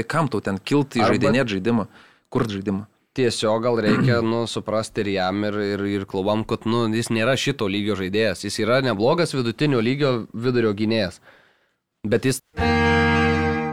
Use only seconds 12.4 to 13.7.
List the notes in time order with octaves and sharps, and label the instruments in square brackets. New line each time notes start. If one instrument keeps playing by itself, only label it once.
[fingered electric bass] F2 [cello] D#3 [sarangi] A#3 [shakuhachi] G5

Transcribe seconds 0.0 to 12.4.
tai kam tau ten kilti Arba- žaidinėti žaidimą? Kur žaidimą? Tiesiog gal reikia nu, suprasti ir jam, ir, ir, ir klubam, kad nu, jis nėra šito lygio žaidėjas. Jis yra neblogas vidutinio lygio vidurio gynėjas. Bet jis